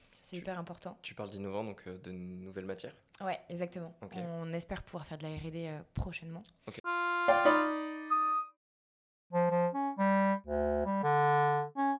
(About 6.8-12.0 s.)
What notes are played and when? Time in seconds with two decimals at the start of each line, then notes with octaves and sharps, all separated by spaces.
6.86 F4
7.28 D5 F5 G5
7.45 D#4 D5 B5
8.11 D#6
9.33 F3
9.50 F3
9.74 C#4
9.98 G3
10.47 D2
10.86 G3
11.04 D3
11.77 C#4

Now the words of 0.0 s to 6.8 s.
C'est hyper important. Tu parles d'innovant, donc de nouvelles matières? Ouais, exactement. On espère pouvoir faire de la R&D euh, prochainement.